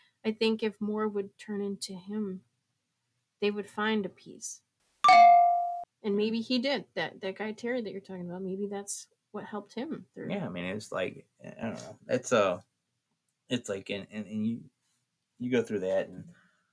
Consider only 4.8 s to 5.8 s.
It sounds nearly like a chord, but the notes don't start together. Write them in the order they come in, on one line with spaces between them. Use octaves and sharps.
D6 F#5 F5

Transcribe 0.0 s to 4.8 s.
I think if more would turn into Him, they would find a peace.